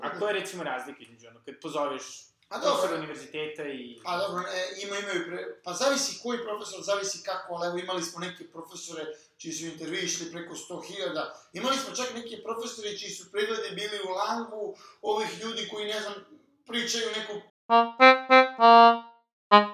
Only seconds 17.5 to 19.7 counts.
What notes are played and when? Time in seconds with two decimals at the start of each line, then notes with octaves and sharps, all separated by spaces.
17.71 A#3
18.01 C4
18.31 C4
18.61 A#3
19.52 G#3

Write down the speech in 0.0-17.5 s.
A koja je, recimo, razlika između, ono, kad pozoveš A dobro. profesora univerziteta i... A dobro, e, ima, imaju pre... Pa zavisi koji profesor, zavisi kako, ali evo imali smo neke profesore čiji su intervjui išli preko 100.000. Imali smo čak neke profesore čiji su pregledi bili u langu ovih ljudi koji, ne znam, pričaju neku